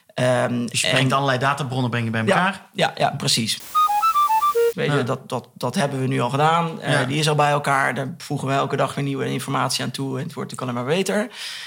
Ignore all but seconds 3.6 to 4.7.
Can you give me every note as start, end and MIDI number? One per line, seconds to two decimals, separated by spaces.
3.75 3.86 87
3.88 4.02 80
4.02 4.12 88
4.14 4.26 86
4.29 4.38 81
4.41 4.50 86
4.55 4.68 70